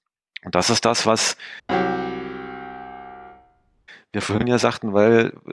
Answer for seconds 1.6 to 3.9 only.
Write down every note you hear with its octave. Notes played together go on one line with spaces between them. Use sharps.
C2 F#3 G4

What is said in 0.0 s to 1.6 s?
Und das ist das, was